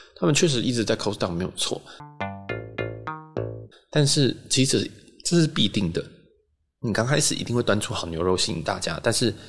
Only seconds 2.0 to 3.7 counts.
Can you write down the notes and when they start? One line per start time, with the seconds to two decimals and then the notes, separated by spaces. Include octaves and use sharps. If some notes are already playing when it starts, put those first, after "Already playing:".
Already playing: D3
2.21 G2 D4
2.49 A1 F4
2.78 A1 F4
3.07 D#3
3.37 A1